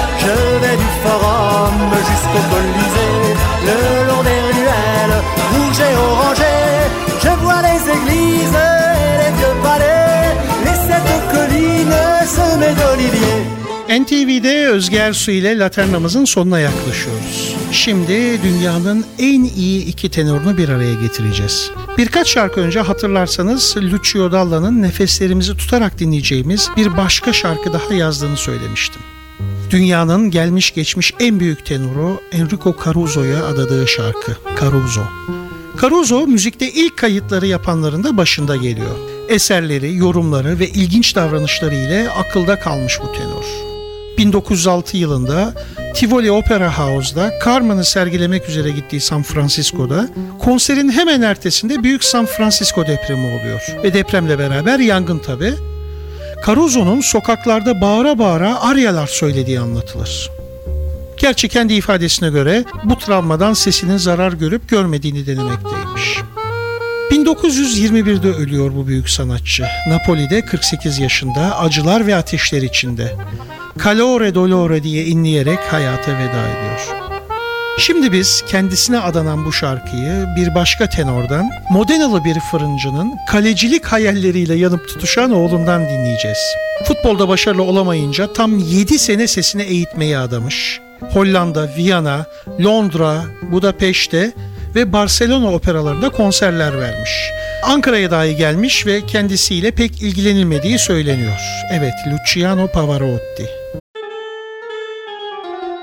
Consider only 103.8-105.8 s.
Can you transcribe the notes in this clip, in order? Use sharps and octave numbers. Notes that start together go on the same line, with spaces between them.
A4
G#4
A4
A#4
A4
G#4
G#4
G4
F4
F#4
F4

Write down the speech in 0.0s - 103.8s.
Je vais du forum jusqu'au Colisée. Le long des ruelles, rouges et orangées, je vois les églises et les vieux palais. Les sept collines semées d'oliviers. NTV'de Özge Ersu ile Laternamızın sonuna yaklaşıyoruz. Şimdi dünyanın en iyi iki tenorunu bir araya getireceğiz. Birkaç şarkı önce hatırlarsanız Lucio Dalla'nın nefeslerimizi tutarak dinleyeceğimiz bir başka şarkı daha yazdığını söylemiştim. Dünyanın gelmiş geçmiş en büyük tenoru Enrico Caruso'ya adadığı şarkı Caruso. Caruso müzikte ilk kayıtları yapanların da başında geliyor. Eserleri, yorumları ve ilginç davranışları ile akılda kalmış bu tenor. 1906 yılında Tivoli Opera House'da Carmen'ı sergilemek üzere gittiği San Francisco'da konserin hemen ertesinde büyük San Francisco depremi oluyor. Ve depremle beraber yangın tabi. Caruso'nun sokaklarda bağıra bağıra aryalar söylediği anlatılır. Gerçi kendi ifadesine göre bu travmadan sesinin zarar görüp görmediğini denemekteymiş. 1921'de ölüyor bu büyük sanatçı. Napoli'de 48 yaşında acılar ve ateşler içinde. Calore Dolore diye inleyerek hayata veda ediyor. Şimdi biz kendisine adanan bu şarkıyı bir başka tenordan, Modenalı bir fırıncının kalecilik hayalleriyle yanıp tutuşan oğlundan dinleyeceğiz. Futbolda başarılı olamayınca tam 7 sene sesini eğitmeye adamış. Hollanda, Viyana, Londra, Budapeşte ve Barcelona operalarında konserler vermiş. Ankara'ya dahi gelmiş ve kendisiyle pek ilgilenilmediği söyleniyor. Evet, Luciano Pavarotti.